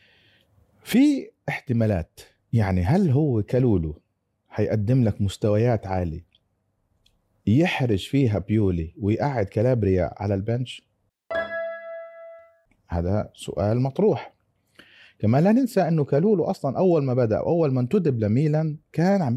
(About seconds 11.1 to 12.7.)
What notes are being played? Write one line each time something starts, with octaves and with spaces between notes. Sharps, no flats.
E5 G#6